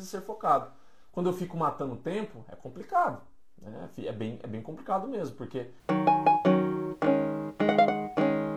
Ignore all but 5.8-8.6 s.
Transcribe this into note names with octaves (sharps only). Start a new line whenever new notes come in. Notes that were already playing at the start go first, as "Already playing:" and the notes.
D#3 F#3
G#5
G#5
D#3 F#3 C#4
D#3 G#3 C#4
D#3 G#3
F#5
F5
F#5
D#3 G#3 C#4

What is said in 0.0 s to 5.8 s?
ser focado. Quando eu fico matando tempo, é complicado. Né? É, bem, é bem complicado mesmo, porque